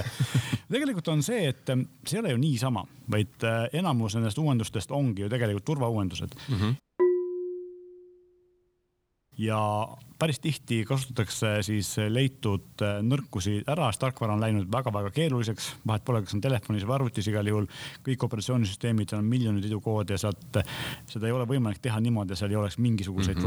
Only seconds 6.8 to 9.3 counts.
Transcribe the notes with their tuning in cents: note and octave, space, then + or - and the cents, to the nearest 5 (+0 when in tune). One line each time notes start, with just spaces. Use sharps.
F4 +45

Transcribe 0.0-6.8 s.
ja tegelikult on see, et eh, see ei ole ju niisama, vaid enamus nendest uuendustest ongi ju tegelikult turvauuendused mm -hmm.